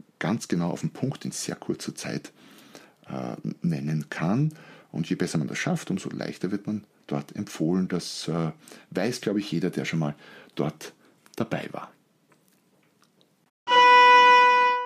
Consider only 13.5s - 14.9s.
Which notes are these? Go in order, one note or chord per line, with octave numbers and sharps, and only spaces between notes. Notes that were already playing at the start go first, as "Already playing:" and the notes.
B4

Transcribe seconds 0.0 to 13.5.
ganz genau auf den Punkt in sehr kurzer Zeit äh, nennen kann. Und je besser man das schafft, umso leichter wird man dort empfohlen. Das äh, weiß, glaube ich, jeder, der schon mal dort dabei war.